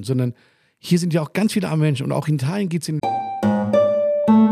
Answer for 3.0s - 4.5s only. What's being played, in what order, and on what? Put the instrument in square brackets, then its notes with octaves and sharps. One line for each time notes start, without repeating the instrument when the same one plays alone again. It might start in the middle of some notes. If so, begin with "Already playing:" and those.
[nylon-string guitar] G5
G#2
D5
A3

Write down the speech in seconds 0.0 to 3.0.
sondern hier sind ja auch ganz viele arme Menschen und auch in Italien geht es den